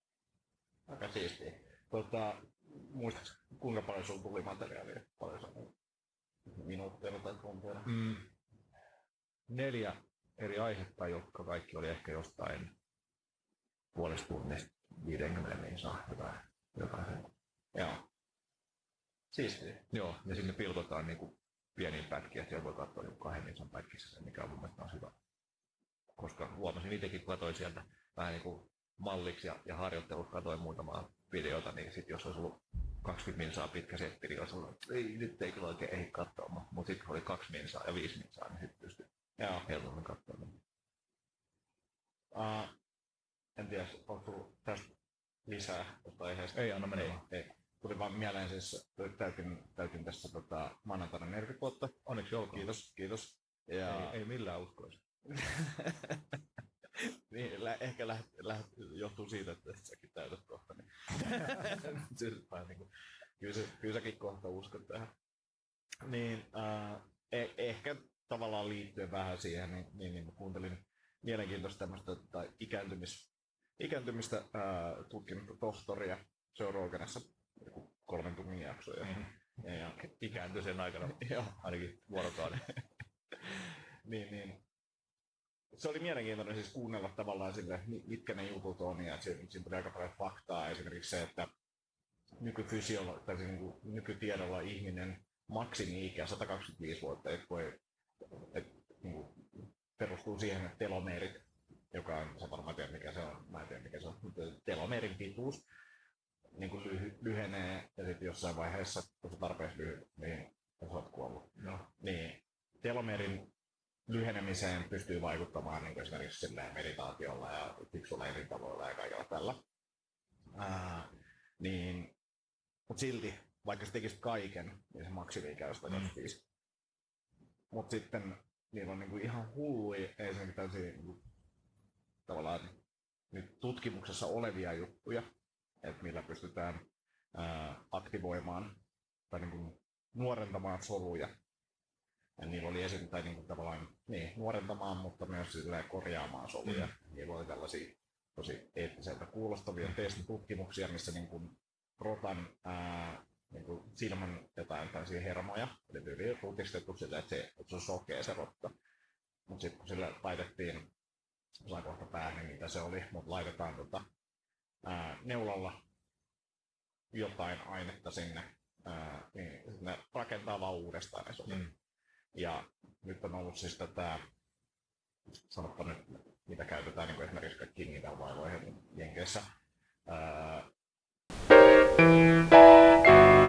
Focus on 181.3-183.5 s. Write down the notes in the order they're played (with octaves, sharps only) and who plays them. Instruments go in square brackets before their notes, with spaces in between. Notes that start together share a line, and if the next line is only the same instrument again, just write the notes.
[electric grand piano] D#4 G4 A#4 C5 C#5
E3 D7
E4 B4 D5 E5 G#5 A#5
G1 F#4 E5 C7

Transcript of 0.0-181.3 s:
Aika siistiä. Tota, muistatko, kuinka paljon sulla tuli materiaalia? Paljon se on minuutteilla tai tunteilla? Mm. Neljä eri aihetta, jotka kaikki oli ehkä jostain puolesta tunnista 50 niin saa jotain, jotain. Joo. Siistiä. Joo, ja sinne pilkotaan niin kuin pieniin pätkiin, että siellä voi katsoa niin kahden minsan pätkissä sen, mikä on mun mielestä taas hyvä. Koska huomasin itsekin, kun katsoin sieltä vähän niin kuin malliksi ja, ja harjoittelut, katsoin muutamaa videota, niin sitten jos olisi ollut 20 minsaa pitkä setti, niin olisi ollut, että ei, nyt ei kyllä oikein ehdi katsoa, mutta sitten kun oli kaksi minsaa ja viisi minsaa, niin sitten pystyi Joo. helpommin katsomaan. Uh, en tiedä, onko tullut tästä lisää tuosta aiheesta? Ei, anna mennä ei, vaan. ei. Tuli vaan mieleen siis, täytin, täytin tässä tota, maanantaina 40 vuotta. Onneksi olkoon. Kiitos, kiitos. Ja... Ei, ei millään uskoisi. niin, lä- ehkä läht, läht, johtuu siitä, että säkin täytät kohta. Niin. vähän niin kuin, kyllä, se, kyllä säkin kohta uskot tähän. Niin, äh, eh, ehkä tavallaan liittyen vähän siihen, niin, niin, niin mä kuuntelin mielenkiintoista tämmöistä tai ikääntymis, ikääntymistä äh, tutkinutta tohtoria Joe Roganassa joku kolmen tunnin jaksoja. Mm. Ja, ja, Ikääntyi sen aikana ainakin vuorokauden. niin, niin. Se oli mielenkiintoinen siis kuunnella tavallaan sille, mi- mitkä ne jutut on, ja siinä, siinä tuli aika paljon faktaa, esimerkiksi se, että nykyfysiolo, tai siis niin kuin nykytiedolla ihminen maksimi-ikä 125 vuotta, että voi, niin perustuu siihen, että telomeerit, joka on, sä varmaan tiedät mikä se on, mä en tiedä mikä se on, mutta telomeerin pituus niin kuin lyhy, lyhenee, ja sitten jossain vaiheessa, kun se tarpeeksi lyhyt, niin sä oot kuollut No. niin telomerin lyhenemiseen pystyy vaikuttamaan niin kuin esimerkiksi silleen meditaatiolla ja fiksuilla eri tavoilla ja kaikella tällä. Ää, niin, mutta silti, vaikka se tekisi kaiken, niin se maksimi-ikä on 125. Mutta sitten niillä on niinku ihan hulluja, esimerkiksi tällaisia niinku, tavallaan nyt tutkimuksessa olevia juttuja, että millä pystytään ää, aktivoimaan tai niinku nuorentamaan soluja. Ja niillä oli esim. tai niinku tavallaan niin, nuorentamaan, mutta myös silleen korjaamaan soluja. Mm. Niillä oli tällaisia tosi eettiseltä kuulostavia testitutkimuksia, missä niin kuin rotan ää, niin kuin silmän jotain tällaisia hermoja, eli tyyliin rutistettu sille, että se, että se on sokea se rotta. Mutta sitten kun sille laitettiin, osaan kohta päähän, mitä se oli, mutta laitetaan tota, ää, neulalla jotain ainetta sinne, ää, niin ne rakentaa vaan uudestaan ne. Mm. Ja nyt on ollut siis tätä, sanoppa nyt, mitä käytetään niin kuin esimerkiksi kaikkiin niitä vaivoihin Jenkeissä, ää,